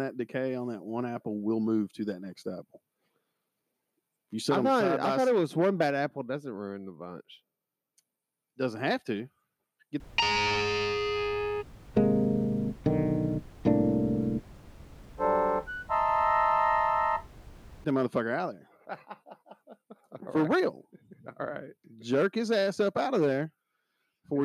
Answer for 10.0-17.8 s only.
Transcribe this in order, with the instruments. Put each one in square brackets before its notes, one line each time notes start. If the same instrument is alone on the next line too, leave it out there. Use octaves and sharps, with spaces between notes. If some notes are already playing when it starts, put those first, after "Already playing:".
[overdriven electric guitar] G#4 A#5
[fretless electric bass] G#1 C3 G#3 A#3
B1 D3 D#3
C2 A2 A#3 D4
[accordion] F#3 G3 D4 A4 C5
F#6
D#5 E5 A5 A#5 C6 E6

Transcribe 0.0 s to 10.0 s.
that decay on that one apple will move to that next apple. You set I thought, side I thought it was one bad apple doesn't ruin the bunch. doesn't have to. Get